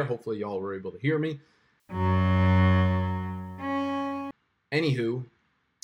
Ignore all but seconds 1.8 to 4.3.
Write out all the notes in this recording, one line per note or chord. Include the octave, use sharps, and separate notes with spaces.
F#2 F#3
C#4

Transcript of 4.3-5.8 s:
Anywho,